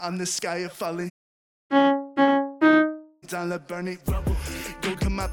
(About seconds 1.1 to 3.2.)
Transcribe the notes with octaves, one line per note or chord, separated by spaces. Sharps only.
C#4
C#4
D#4